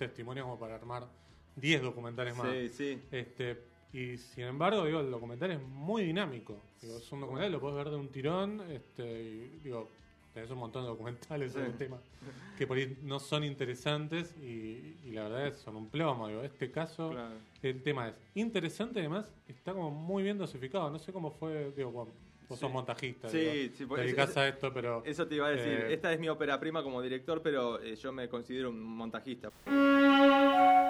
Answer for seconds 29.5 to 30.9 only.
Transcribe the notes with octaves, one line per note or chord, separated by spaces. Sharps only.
C#4
F#5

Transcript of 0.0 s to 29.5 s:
testimonios como para armar 10 documentales más. Sí, sí. Este, y sin embargo, digo, el documental es muy dinámico. Digo, es un documental, lo puedes ver de un tirón, este, y, digo, tenés un montón de documentales sobre Sí. el tema que por ahí no son interesantes y, y la verdad es son un plomo. Digo, este caso, Claro. el tema es interesante, además está como muy bien dosificado. No sé cómo fue, digo, vos, vos Sí. sos montajista, Sí, digo, sí, pues, te dedicás eso- a esto, pero... Eso te iba a decir. eh, Esta es mi ópera prima como director, pero eh, yo me considero un montajista